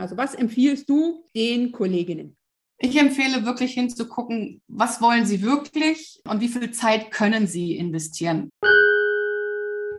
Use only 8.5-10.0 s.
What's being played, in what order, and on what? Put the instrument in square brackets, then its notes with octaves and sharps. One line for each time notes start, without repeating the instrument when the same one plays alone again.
[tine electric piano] G#4 F#6 G6